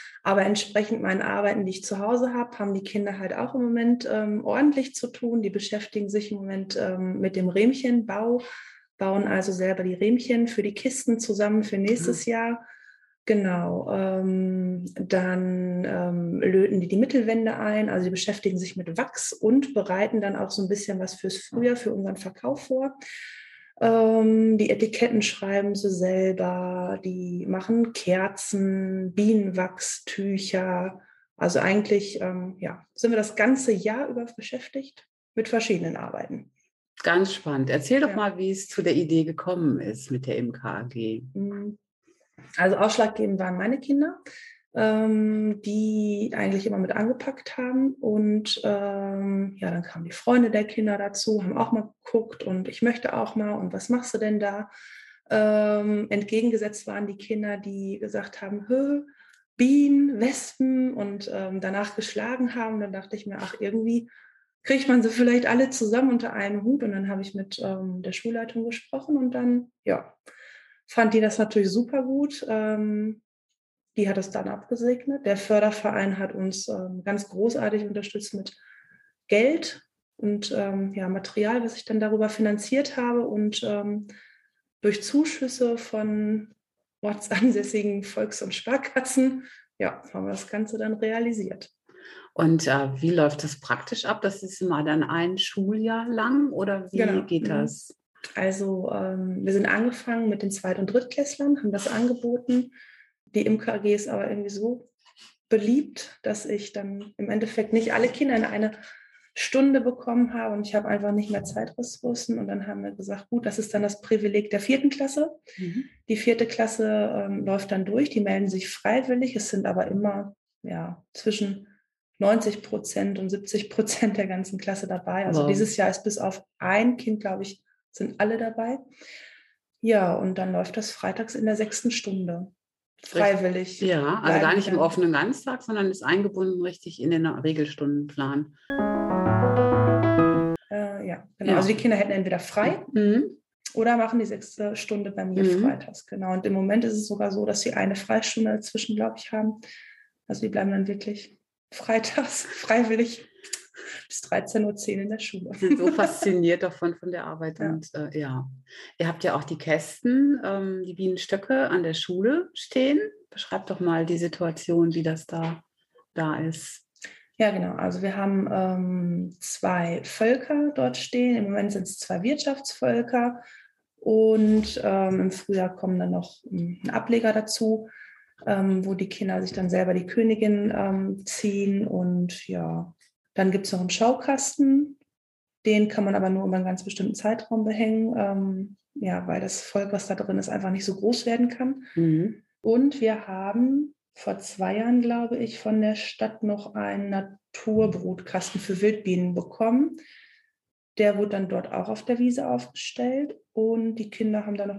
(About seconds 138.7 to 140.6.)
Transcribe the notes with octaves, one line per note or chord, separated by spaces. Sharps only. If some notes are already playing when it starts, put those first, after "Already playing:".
Already playing: C#4 G#6
G#3
E4
F#3
A2
B3
B3
A2
E4
E4
E3 D#6
E3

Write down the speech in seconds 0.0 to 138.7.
aber entsprechend meinen Arbeiten, die ich zu Hause habe, haben die Kinder halt auch im Moment ähm, ordentlich zu tun. Die beschäftigen sich im Moment ähm, mit dem Rähmchenbau, bauen also selber die Rähmchen für die Kisten zusammen für nächstes mhm. Jahr. Genau, ähm, dann ähm, löten die die Mittelwände ein, also die beschäftigen sich mit Wachs und bereiten dann auch so ein bisschen was fürs Frühjahr, für unseren Verkauf vor. Ähm, die Etiketten schreiben sie selber, die machen Kerzen, Bienenwachstücher. Also eigentlich ähm, ja, sind wir das ganze Jahr über beschäftigt mit verschiedenen Arbeiten. Ganz spannend. Erzähl doch ja. mal, wie es zu der Idee gekommen ist mit der MKG. Mhm. Also ausschlaggebend waren meine Kinder, ähm, die eigentlich immer mit angepackt haben. Und ähm, ja, dann kamen die Freunde der Kinder dazu, haben auch mal geguckt und ich möchte auch mal und was machst du denn da? Ähm, entgegengesetzt waren die Kinder, die gesagt haben, Hö, Bienen, Wespen und ähm, danach geschlagen haben. Dann dachte ich mir, ach, irgendwie kriegt man sie vielleicht alle zusammen unter einen Hut. Und dann habe ich mit ähm, der Schulleitung gesprochen und dann, ja, fand die das natürlich super gut. Ähm, die hat es dann abgesegnet. Der Förderverein hat uns ähm, ganz großartig unterstützt mit Geld und ähm, ja, Material, was ich dann darüber finanziert habe. Und ähm, durch Zuschüsse von ortsansässigen Volks- und Sparkassen, ja, haben wir das Ganze dann realisiert. Und äh, wie läuft das praktisch ab? Das ist immer dann ein Schuljahr lang oder wie genau. geht mhm. das? Also ähm, wir sind angefangen mit den Zweit- und Drittklässlern, haben das angeboten. Die Imker AG ist aber irgendwie so beliebt, dass ich dann im Endeffekt nicht alle Kinder in eine Stunde bekommen habe und ich habe einfach nicht mehr Zeitressourcen. Und dann haben wir gesagt, gut, das ist dann das Privileg der vierten Klasse. Mhm. Die vierte Klasse ähm, läuft dann durch, die melden sich freiwillig. Es sind aber immer ja, zwischen 90 Prozent und 70 Prozent der ganzen Klasse dabei. Also wow. dieses Jahr ist bis auf ein Kind, glaube ich, sind alle dabei. Ja, und dann läuft das freitags in der sechsten Stunde. Freiwillig. Ja, also gar nicht im offenen Ganztag, sondern ist eingebunden richtig in den Regelstundenplan.